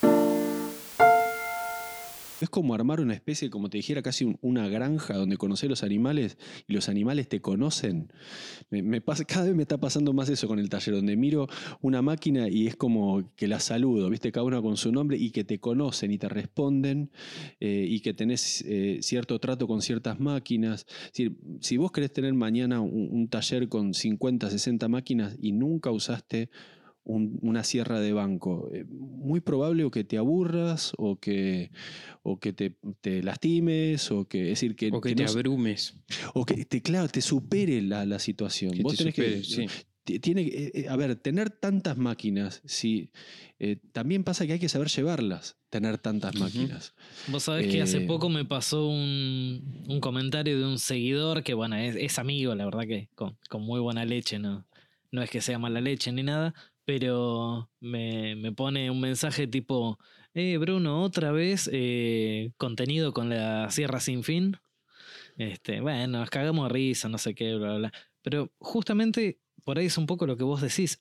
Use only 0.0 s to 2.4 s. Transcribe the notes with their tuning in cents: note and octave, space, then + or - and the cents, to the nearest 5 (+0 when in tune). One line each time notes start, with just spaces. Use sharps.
F3 +0 A3 +45 D4 +0
A4 +30 F5 +0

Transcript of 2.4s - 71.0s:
Es como armar una especie, como te dijera, casi una granja donde conocer los animales y los animales te conocen. Me, pasa, cada vez me está pasando más eso con el taller, donde miro una máquina y es como que la saludo, ¿viste? Cada una con su nombre y que te conocen y te responden eh, y que tenés eh, cierto trato con ciertas máquinas. si vos querés tener mañana un, un taller con 50, 60 máquinas y nunca usaste una sierra de banco. Eh, muy probable o que te aburras o que, o que te, lastimes o que, decir, que, o que, te abrumes. O que te, claro, te supere la, situación. Vos tenés que, sí. Tiene, eh, eh, a ver, tener tantas máquinas, sí, también pasa que hay que saber llevarlas, tener tantas máquinas. Vos sabés que hace poco me pasó un, comentario de un seguidor que, bueno, es, amigo, la verdad que con, con, muy buena leche, ¿no? No es que sea mala leche ni nada, pero me, me, pone un mensaje tipo, eh, Bruno, otra vez eh, contenido con la Sierra Sin Fin. Este, bueno, nos cagamos risa, no sé qué, bla, bla. Pero justamente por ahí es un poco lo que vos decís.